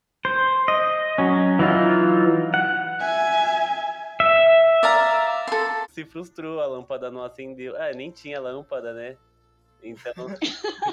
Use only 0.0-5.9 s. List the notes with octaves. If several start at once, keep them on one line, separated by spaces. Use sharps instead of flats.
C5
D#5
F#3 C#4
E3 F#3 D#4 F4
F#5
E5 G#5
E5
D5 F5 A#5
A4 C6